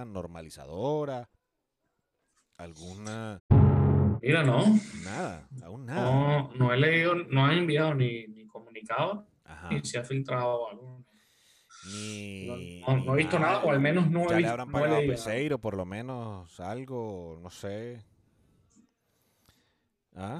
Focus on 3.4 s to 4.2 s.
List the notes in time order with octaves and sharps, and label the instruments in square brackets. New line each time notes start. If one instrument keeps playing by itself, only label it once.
[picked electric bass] F#2 A2 C#3 G#3